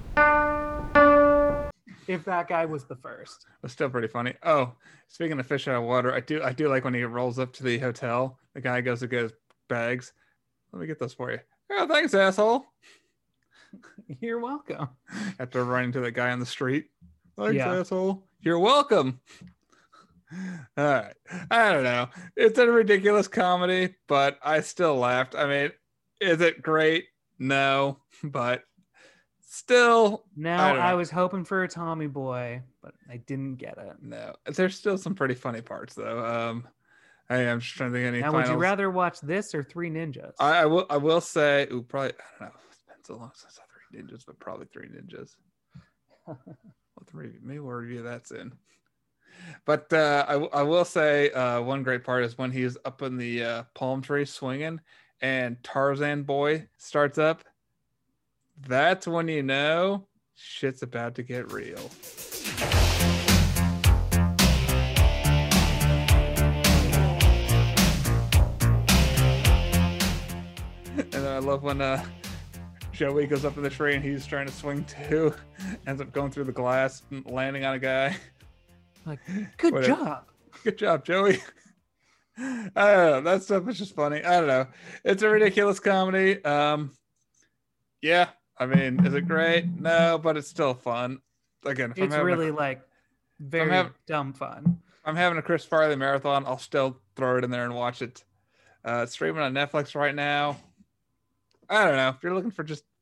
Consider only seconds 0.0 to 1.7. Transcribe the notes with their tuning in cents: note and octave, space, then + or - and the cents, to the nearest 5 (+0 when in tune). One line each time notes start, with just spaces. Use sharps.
D4 +20
D4 -20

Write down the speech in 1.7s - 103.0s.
If that guy was the first. It was still pretty funny. Oh, speaking of fish out of water, I do I do like when he rolls up to the hotel. The guy goes to get his bags. Let me get those for you. Oh, thanks, asshole. You're welcome. After running to that guy on the street. Thanks, Yeah. asshole. You're welcome. All right. I don't know. It's a ridiculous comedy, but I still laughed. I mean, is it great? No, but still, No, I I, was hoping for a Tommy Boy, but I didn't get it. no. There's still some pretty funny parts though. Um, I am just trying to think of any. Now, would you rather watch this or Three Ninjas? I, I will. I will say. Ooh, probably. I don't know. It's been so long since I saw Three Ninjas, but probably Three Ninjas. We'll three, maybe we'll review that soon. But uh, I, I will say uh, one great part is when he's up in the uh, palm tree swinging, and Tarzan boy starts up. That's when you know shit's about to get real. And I love when uh, Joey goes up in the tree and he's trying to swing too, ends up going through the glass and landing on a guy. like, good Whatever. job. Good job, Joey. I don't know. That stuff is just funny. I don't know. It's a ridiculous comedy. Um, yeah. I mean, is it great? No, but it's still fun. Again, It's really a, like very having- dumb fun. I'm having a Chris Farley marathon, I'll still throw it in there and watch it. Uh, it's streaming on Netflix right now. I don't know. If you're looking for just